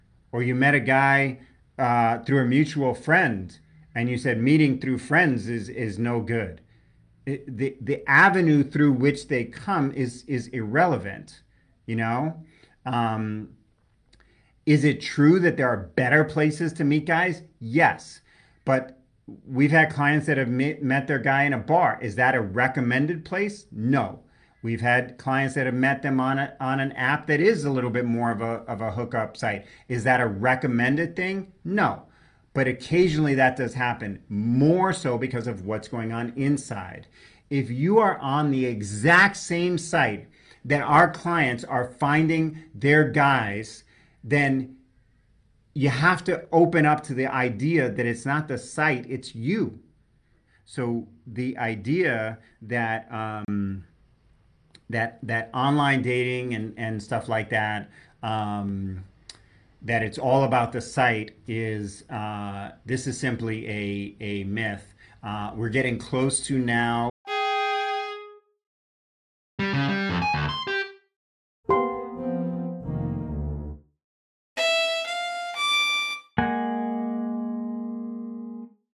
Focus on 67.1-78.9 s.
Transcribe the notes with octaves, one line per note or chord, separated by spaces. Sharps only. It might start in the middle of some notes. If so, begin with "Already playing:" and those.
G#4 G5
G3
C#3
G3
F2
G#5
D2
C6
G4
A#3 B3 G4 C6
F3 B3 C4
F1 D#3 A#3
D2
E5
F5
D6
G#3 A#3 F#5 G#5